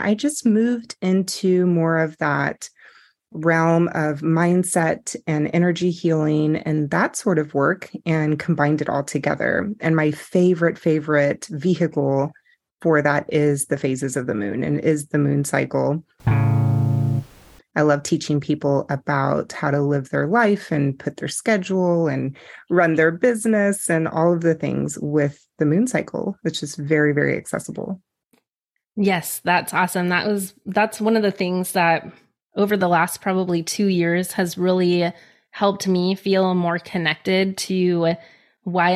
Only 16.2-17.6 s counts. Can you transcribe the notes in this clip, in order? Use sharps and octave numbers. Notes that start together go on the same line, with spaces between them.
A2 C#3